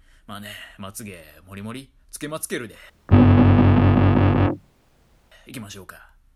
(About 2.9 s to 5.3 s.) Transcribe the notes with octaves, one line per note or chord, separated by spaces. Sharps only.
F#1 G2 B3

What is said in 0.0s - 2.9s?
まあね、まつげ、もりもり、つけまつけるで、